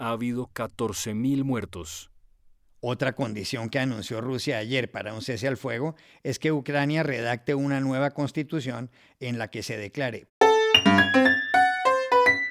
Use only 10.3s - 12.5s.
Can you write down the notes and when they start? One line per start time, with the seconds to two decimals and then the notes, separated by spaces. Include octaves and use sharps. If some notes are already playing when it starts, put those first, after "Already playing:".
10.41 A4
10.74 F7
10.86 G2
10.98 G#6
11.14 C4
11.25 A6
11.54 F#5
11.85 C5
12.12 B4
12.26 B6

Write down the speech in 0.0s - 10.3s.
ha habido 14.000 muertos. Otra condición que anunció Rusia ayer para un cese al fuego es que Ucrania redacte una nueva constitución en la que se declare